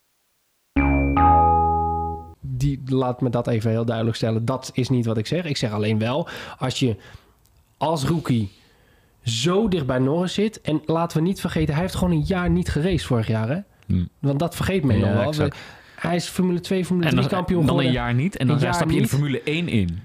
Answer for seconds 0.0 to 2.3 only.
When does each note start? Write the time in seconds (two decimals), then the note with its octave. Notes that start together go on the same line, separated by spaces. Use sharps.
0.76 C#2 C#4 D7
1.17 E2 G#5 D#6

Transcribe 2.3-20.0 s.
Die, laat me dat even heel duidelijk stellen. Dat is niet wat ik zeg. Ik zeg alleen wel, als je als rookie zo dicht bij Norris zit... en laten we niet vergeten, hij heeft gewoon een jaar niet geraced vorig jaar. Hè? Hm. Want dat vergeet men Ja, nog wel. Hij is Formule 2, Formule En 3 dan, kampioen dan een geworden. jaar niet. En dan stap je in de. Formule 1 in.